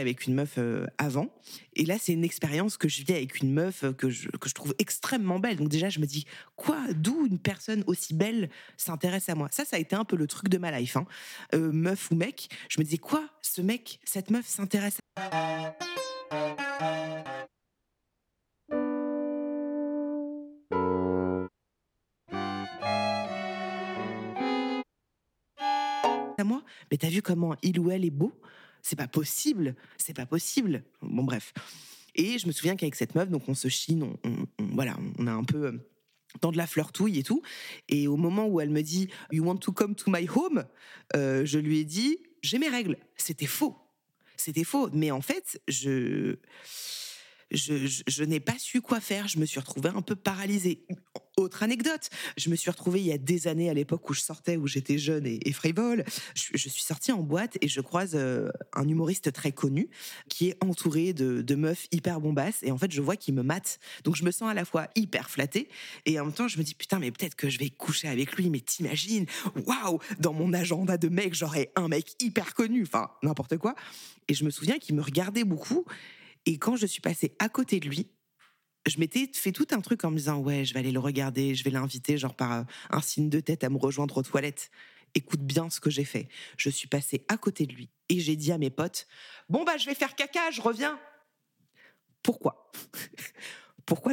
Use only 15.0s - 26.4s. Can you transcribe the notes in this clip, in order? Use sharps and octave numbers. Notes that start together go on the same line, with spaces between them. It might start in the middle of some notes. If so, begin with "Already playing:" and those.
F#3
D#3
F4
C5
D3
C#4
D#3
C3
B3 D4 D5
F#2 A4 A#4 B5
G2 F4 G4 F#5
G#2 D5 E5 F5 G#5
G3 F#4 E5
A2
B3 C4 G#4 G5
D4 G#5
C#3 B3 A#5